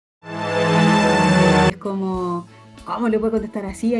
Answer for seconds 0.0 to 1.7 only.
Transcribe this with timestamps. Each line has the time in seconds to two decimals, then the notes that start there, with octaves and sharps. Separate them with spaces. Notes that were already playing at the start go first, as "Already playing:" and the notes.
0.21 G#2 E3 G#3 A5
0.83 E2 D#3 F#3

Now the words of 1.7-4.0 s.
es como, ¿cómo le puedo contestar así a